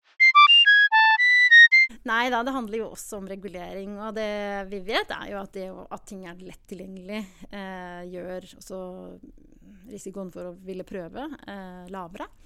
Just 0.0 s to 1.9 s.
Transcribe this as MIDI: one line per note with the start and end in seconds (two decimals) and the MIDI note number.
0.20 0.30 96
0.35 0.46 86
0.48 0.65 101
0.66 0.86 92
0.92 1.15 81
1.18 1.50 95
1.50 1.65 94
1.72 1.83 96